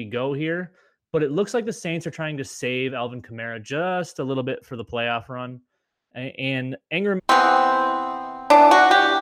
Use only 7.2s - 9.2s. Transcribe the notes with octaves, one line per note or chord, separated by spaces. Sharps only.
C3 E3 B3 C4
E3 B3 D4
F#4
G4